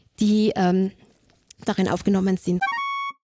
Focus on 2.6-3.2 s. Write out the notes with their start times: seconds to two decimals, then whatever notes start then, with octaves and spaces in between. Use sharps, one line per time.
2.62 G5
2.67 C#6
2.72 A#5
2.77 C#6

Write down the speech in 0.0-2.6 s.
die darin aufgenommen sind.